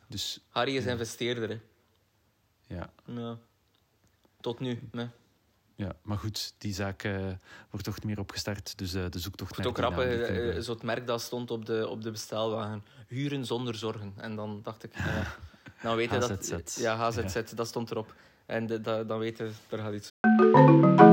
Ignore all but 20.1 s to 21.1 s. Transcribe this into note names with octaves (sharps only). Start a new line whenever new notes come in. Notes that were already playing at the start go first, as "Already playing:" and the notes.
A3
F#4 A4
D3 C4 C5 A5
E4
F#3
F3 A3 E4 G#4 F#5 B5